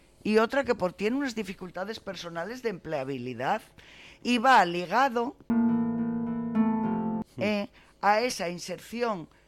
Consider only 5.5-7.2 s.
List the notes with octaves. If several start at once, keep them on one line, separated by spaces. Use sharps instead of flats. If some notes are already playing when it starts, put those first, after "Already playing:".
Already playing: A2 A#3
E3
A2
E3
E2 A3
C3 F3